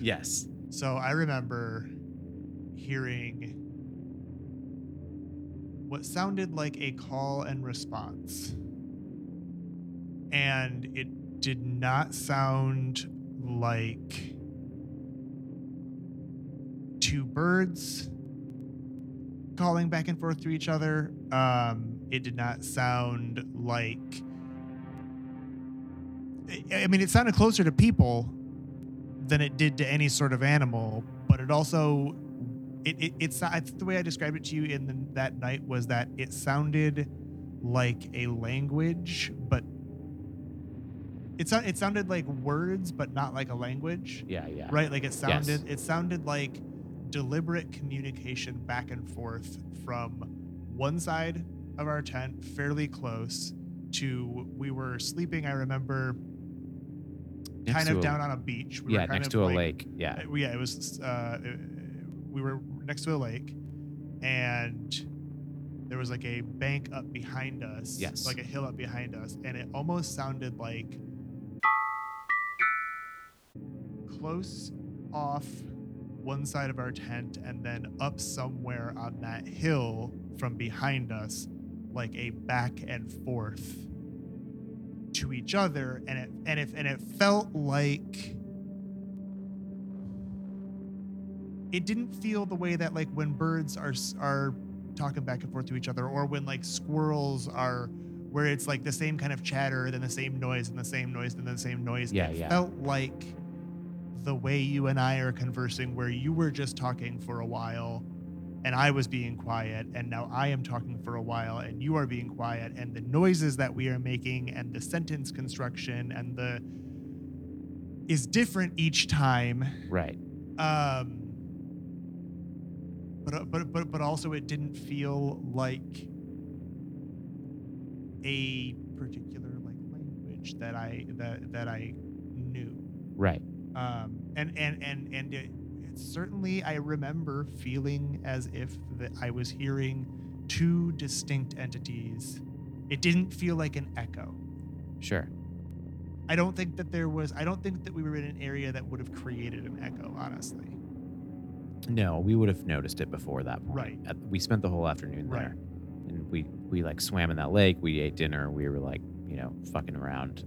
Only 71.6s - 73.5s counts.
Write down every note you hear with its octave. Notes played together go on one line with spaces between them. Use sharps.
A5 C#6 D#6 E6 B6
D6 A#6 B6
E6 F#6 A6 B6 C#7 D7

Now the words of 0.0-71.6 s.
Yes. So I remember hearing what sounded like a call and response. And it did not sound like two birds calling back and forth to each other. Um, it did not sound like. I mean, it sounded closer to people than it did to any sort of animal, but it also it, it it's the way I described it to you in the, that night was that it sounded like a language, but it sounded it sounded like words, but not like a language, Yeah, yeah. right? Like it sounded it sounded like deliberate communication back and forth from one side of our tent, fairly close, to we were sleeping. I remember Next kind of a- down on a beach. We yeah, were kind next of to a like- lake. Yeah. uh, yeah, it was. Uh, we were next to a lake, and there was like a bank up behind us. Yes. like a hill up behind us, and it almost sounded like